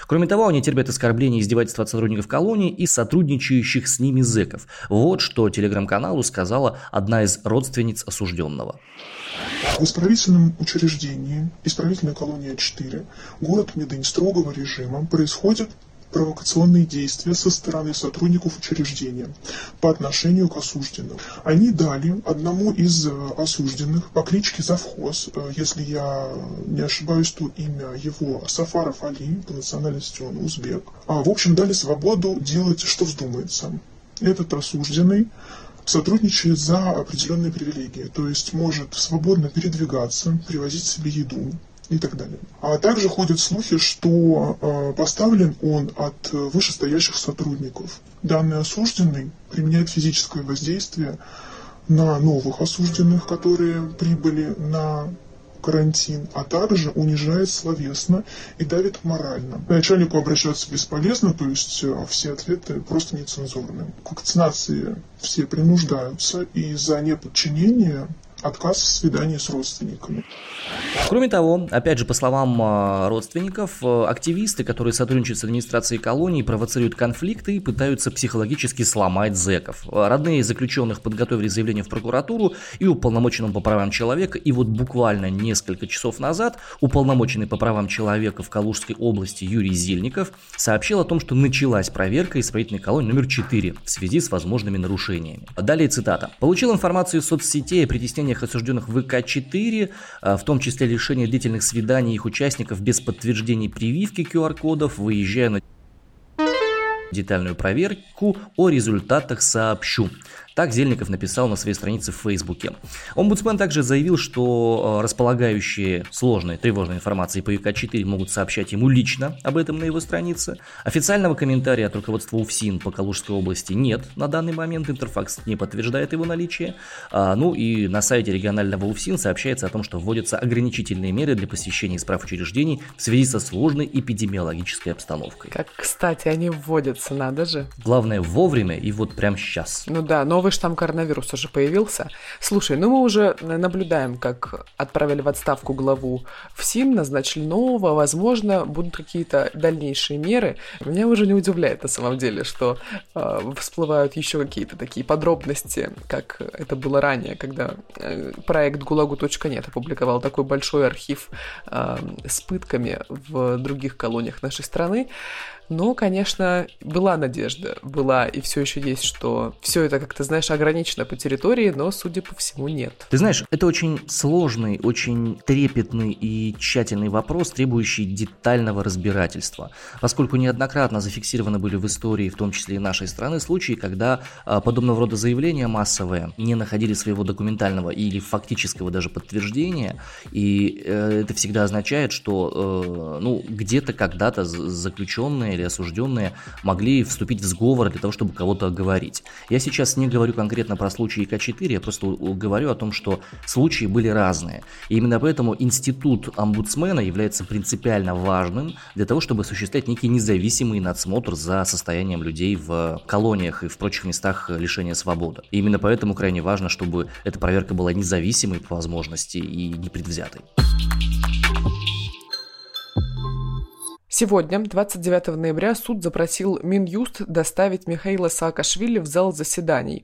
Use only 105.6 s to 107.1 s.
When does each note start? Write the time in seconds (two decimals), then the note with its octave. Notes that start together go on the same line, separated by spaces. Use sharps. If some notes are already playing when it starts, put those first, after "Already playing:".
106.38 D#4
106.46 B4
106.53 C5
106.60 A4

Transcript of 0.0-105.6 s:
Кроме того, они терпят оскорбления и издевательства от сотрудников колонии и сотрудничающих с ними зэков. Вот что телеграм-каналу сказала одна из родственниц осужденного. Иванова. В исправительном учреждении, исправительная колония 4, город Медынь строгого режима происходят провокационные действия со стороны сотрудников учреждения по отношению к осужденным. Они дали одному из э, осужденных по кличке Завхоз, э, если я не ошибаюсь, то имя его Сафаров Али, по национальности он узбек. А, в общем, дали свободу делать, что вздумается. Этот осужденный сотрудничает за определенные привилегии, то есть может свободно передвигаться, привозить себе еду и так далее. А также ходят слухи, что э, поставлен он от вышестоящих сотрудников. Данный осужденный применяет физическое воздействие на новых осужденных, которые прибыли на карантин, а также унижает словесно и давит морально. Начальнику обращаться бесполезно, то есть э, все ответы просто нецензурные. К вакцинации все принуждаются, и за неподчинение отказ в свидании с родственниками. Кроме того, опять же, по словам а, родственников, э, активисты, которые сотрудничают с администрацией колонии, провоцируют конфликты и пытаются психологически сломать зэков. Родные заключенных подготовили заявление в прокуратуру и уполномоченным по правам человека, и вот буквально несколько часов назад уполномоченный по правам человека в Калужской области Юрий Зильников сообщил о том, что началась проверка исправительной колонии номер 4 в связи с возможными нарушениями. Далее цитата. «Получил информацию из соцсетей о притеснении преступлениях, осужденных в ВК-4, а, в том числе лишение длительных свиданий их участников без подтверждений прививки QR-кодов, выезжая на